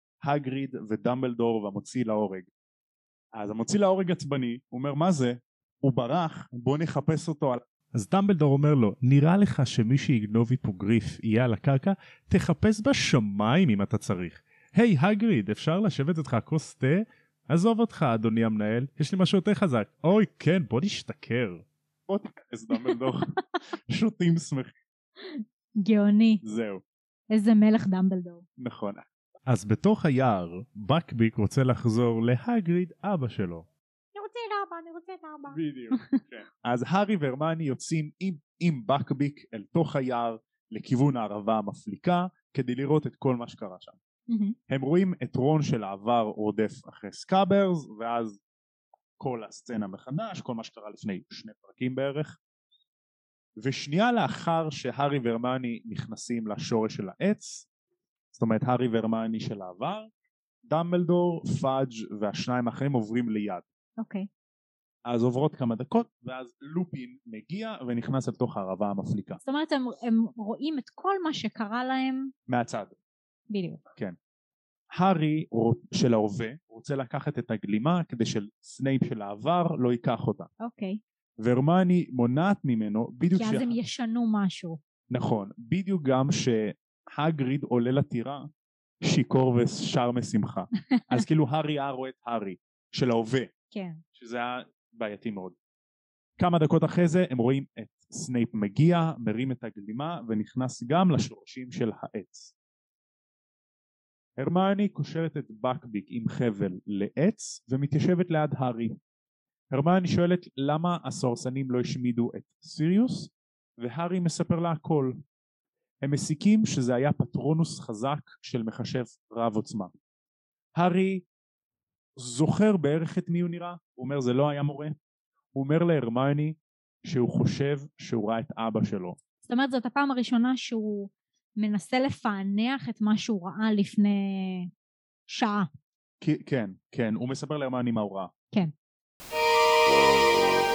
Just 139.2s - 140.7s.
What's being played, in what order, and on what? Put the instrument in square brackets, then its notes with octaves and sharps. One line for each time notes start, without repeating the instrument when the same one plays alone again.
[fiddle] A#4 [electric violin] D#5 D7 [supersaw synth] B5 C6 D6
[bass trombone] C#2
[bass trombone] F#1 [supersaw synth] G5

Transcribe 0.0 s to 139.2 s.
הגריד ודמבלדור והמוציא להורג. אז המוציא להורג עצבני, הוא אומר מה זה? הוא ברח, בוא נחפש אותו על... אז דמבלדור אומר לו, נראה לך שמי שיגנוב היפוגריף יהיה על הקרקע? תחפש בשמיים אם אתה צריך. היי הגריד, אפשר לשבת איתך כוס תה? עזוב אותך אדוני המנהל, יש לי משהו יותר חזק. אוי כן, בוא נשתכר. בוא תיכנס דמבלדור. שותים שמחים, גאוני. זהו, איזה מלך דמבלדור. נכון. אז בתוך היער, בקביק רוצה לחזור להגריד אבא שלו. אבא, אני רוצה את אבא. בדיוק, כן. אז הארי והרמיוני יוצאים עם, עם בקביק אל תוך היער לכיוון הערבה המפליקה כדי לראות את כל מה שקרה שם. הם רואים את רון של העבר רודף אחרי סקאברס ואז כל הסצנה מחדש, כל מה שקרה לפני שני פרקים בערך. ושנייה לאחר שהארי והרמני נכנסים לשורש של העץ, זאת אומרת הארי והרמני של העבר, דמבלדור, פאג' והשניים האחרים עוברים ליד. אוקיי. אז עוברות כמה דקות ואז לופין מגיע ונכנס לתוך הערבה המפליקה זאת אומרת הם, הם רואים את כל מה שקרה להם מהצד. בדיוק. הארי של ההווה רוצה לקחת את הגלימה כדי שסנייפ של העבר לא ייקח אותה אוקיי. והרמיוני מונעת ממנו בדיוק כי אז הם ישנו משהו. נכון בדיוק גם שהגריד עולה לטירה שיכור ושר משמחה אז כאילו הארי היה רואה את הארי של ההווה כן. שזה היה בעייתי מאוד. כמה דקות אחרי זה הם רואים את סנייפ מגיע, מרים את הגלימה ונכנס גם לשורשים של העץ. הרמני קושרת את בקביק עם חבל לעץ ומתיישבת ליד הארי. הרמני שואלת למה הסוהרסנים לא השמידו את סיריוס והארי מספר לה הכל. הם מסיקים שזה היה פטרונוס חזק של מכשף רב עוצמה. הארי זוכר בערך את מי הוא נראה, הוא אומר זה לא היה מורה, הוא אומר להרמיוני שהוא חושב שהוא ראה את אבא שלו, זאת אומרת זאת הפעם הראשונה שהוא מנסה לפענח את מה שהוא ראה לפני שעה. כי- כן, כן, הוא מספר להרמיוני מה הוא ראה, כן.